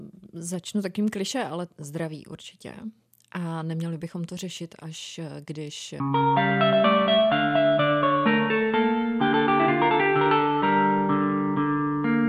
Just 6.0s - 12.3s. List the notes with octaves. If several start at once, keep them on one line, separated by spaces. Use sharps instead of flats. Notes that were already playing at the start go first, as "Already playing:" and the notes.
Already playing: C#3
A#4
G3 F5
E5
E5
A3 D5
E5
D3 F5
E5
D3 D5
C#5
A3 A#4
A4
A#3 A4
D3 G4
A4
G4
E4
D3 F4
A#4
A4
G4
D3
A#4
A4
G3 A#4
D3
D3
A#3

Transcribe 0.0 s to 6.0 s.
začnu takým kliše, ale zdraví určitě. A neměli bychom to řešit, až když